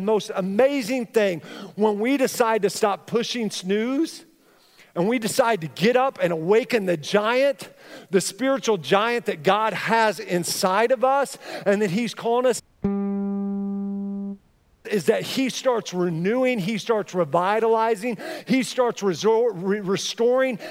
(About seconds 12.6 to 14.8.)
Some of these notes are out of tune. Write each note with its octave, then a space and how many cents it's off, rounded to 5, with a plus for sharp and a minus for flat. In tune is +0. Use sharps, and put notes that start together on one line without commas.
G3 +25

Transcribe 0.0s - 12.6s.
most amazing thing when we decide to stop pushing snooze and we decide to get up and awaken the giant, the spiritual giant that God has inside of us and that He's calling us,